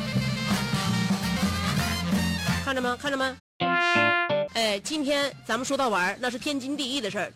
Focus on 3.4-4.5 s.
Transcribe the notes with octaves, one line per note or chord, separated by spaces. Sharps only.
F3 C4 F4
A2 A3 D4
D3 G3 D4